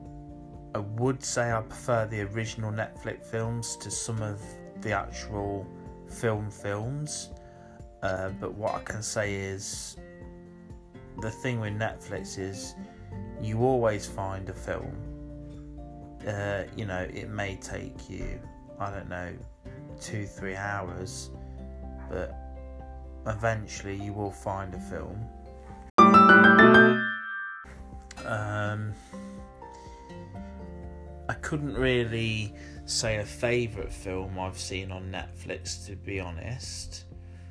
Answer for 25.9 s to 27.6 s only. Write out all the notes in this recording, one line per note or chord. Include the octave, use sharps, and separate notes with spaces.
A2 G3 D6
E6
A2 G3 F#6
G6
B2 A3 A6
G6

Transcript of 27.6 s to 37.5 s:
Um, I couldn't really say a favourite film I've seen on Netflix, to be honest.